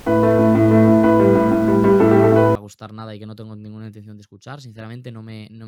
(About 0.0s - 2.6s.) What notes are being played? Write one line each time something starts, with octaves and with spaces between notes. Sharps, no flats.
A2 B4
A3
A2
A2
A3
A2
A2 B4
G3
A2
A2
G3
G3
A2 A4
A3 G4
A4
A2 B4